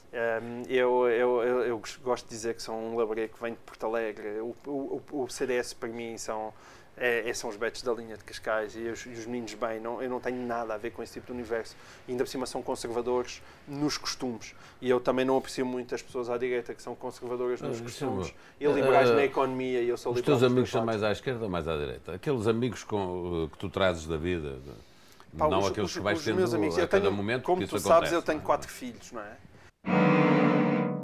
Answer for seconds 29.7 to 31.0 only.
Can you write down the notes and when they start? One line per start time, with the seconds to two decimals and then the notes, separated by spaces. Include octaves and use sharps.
29.87 D3 D#3 F#3 G#3 A#3 B3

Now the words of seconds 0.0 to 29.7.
Eu, eu, eu, eu gosto de dizer que são um labaré que vem de Porto Alegre. O, o, o CDS para mim são é, é, são os betos da linha de Cascais e os, e os, meninos bem, não, eu não tenho nada a ver com esse tipo de universo. E ainda por cima são conservadores nos costumes. E eu também não aprecio muito as pessoas à direita que são conservadoras nos uh, costumes e liberais uh, na economia e eu sou Os teus amigos são mais à esquerda ou mais à direita? Aqueles amigos com, que tu trazes da vida, Pá, não os, aqueles os, que vais tendo amigos, a cada tenho, momento, como tu sabes, eu tenho quatro filhos, não é?